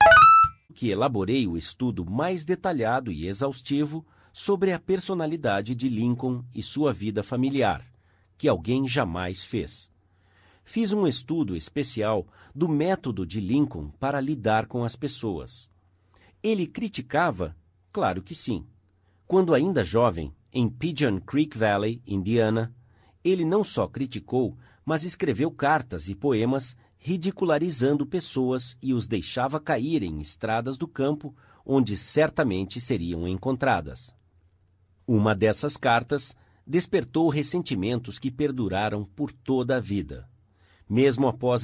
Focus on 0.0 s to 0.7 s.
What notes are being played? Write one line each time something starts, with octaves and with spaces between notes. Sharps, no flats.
G#5
E5
F#6
D#6
E6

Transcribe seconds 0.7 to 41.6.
que elaborei o estudo mais detalhado e exaustivo sobre a personalidade de Lincoln e sua vida familiar, que alguém jamais fez. Fiz um estudo especial do método de Lincoln para lidar com as pessoas. Ele criticava? Claro que sim. Quando ainda jovem, em Pigeon Creek Valley, Indiana, ele não só criticou, mas escreveu cartas e poemas ridicularizando pessoas e os deixava cair em estradas do campo onde certamente seriam encontradas. Uma dessas cartas despertou ressentimentos que perduraram por toda a vida. Mesmo após